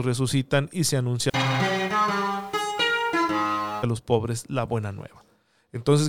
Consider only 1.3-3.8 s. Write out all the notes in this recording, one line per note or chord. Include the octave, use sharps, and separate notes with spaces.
B2
F#3
G#3
G3
G#4
A#4
E4
G#2